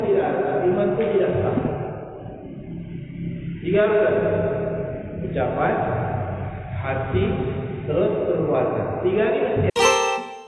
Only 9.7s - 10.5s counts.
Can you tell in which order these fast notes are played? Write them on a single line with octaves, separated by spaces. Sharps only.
A#4 G4 A4 C5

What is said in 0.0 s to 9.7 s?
tidak ada iman itu tidak sah. Tiga ada ucapan hati terus perbuatan. Tiga ini mesti